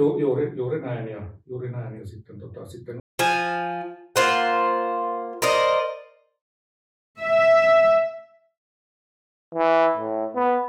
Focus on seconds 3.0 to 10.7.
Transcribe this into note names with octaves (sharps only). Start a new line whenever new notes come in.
F3 G#5
A#3 F4 C5 F#5
A#4 C5 D5 D#5
E5
E3
A2
B3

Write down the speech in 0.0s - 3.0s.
ju, juuri, juuri, näin ja, juuri näin ja sitten, tota, sitten